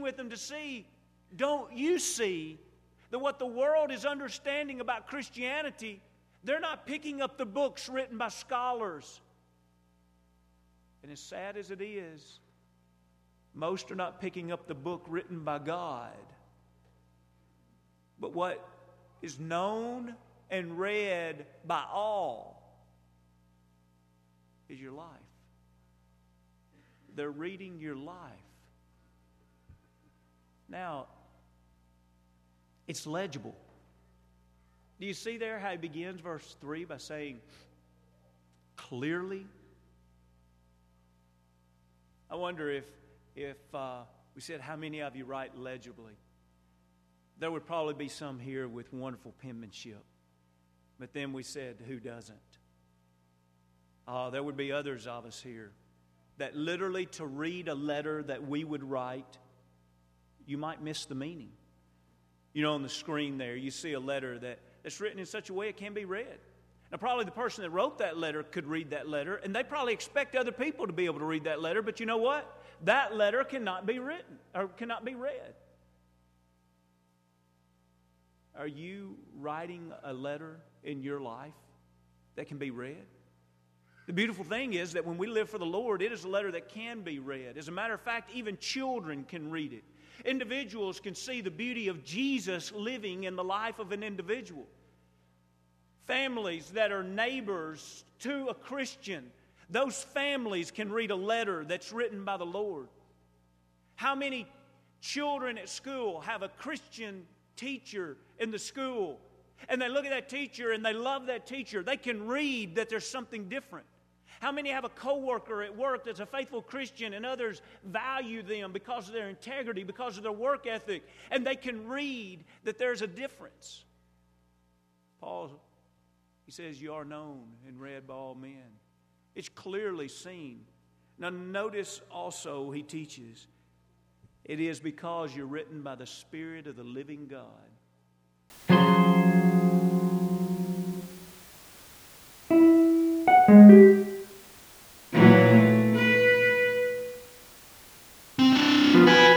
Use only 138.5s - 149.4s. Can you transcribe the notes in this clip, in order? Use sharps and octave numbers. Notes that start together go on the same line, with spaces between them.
F3 F#3 C#4 G#4 C5 C6
E4
F#5
G#3
G4
A#2 E3 F#3
A3
B4
C4
C4 D4
F3 B3
F#4 B4 G#5 B5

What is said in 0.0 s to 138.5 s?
with them to see, don't you see that what the world is understanding about Christianity, they're not picking up the books written by scholars. And as sad as it is, most are not picking up the book written by God. But what is known and read by all is your life. They're reading your life. Now, it's legible. Do you see there how he begins verse 3 by saying, clearly? I wonder if, if uh, we said, How many of you write legibly? There would probably be some here with wonderful penmanship. But then we said, Who doesn't? Uh, there would be others of us here that literally to read a letter that we would write, you might miss the meaning. You know, on the screen there, you see a letter that, that's written in such a way it can be read. Now, probably the person that wrote that letter could read that letter, and they probably expect other people to be able to read that letter, but you know what? That letter cannot be written or cannot be read. Are you writing a letter in your life that can be read? The beautiful thing is that when we live for the Lord, it is a letter that can be read. As a matter of fact, even children can read it. Individuals can see the beauty of Jesus living in the life of an individual. Families that are neighbors to a Christian, those families can read a letter that's written by the Lord. How many children at school have a Christian teacher in the school and they look at that teacher and they love that teacher? They can read that there's something different. How many have a coworker at work that's a faithful Christian and others value them because of their integrity, because of their work ethic, and they can read that there's a difference? Paul, he says, You are known and read by all men. It's clearly seen. Now, notice also, he teaches, it is because you're written by the Spirit of the living God.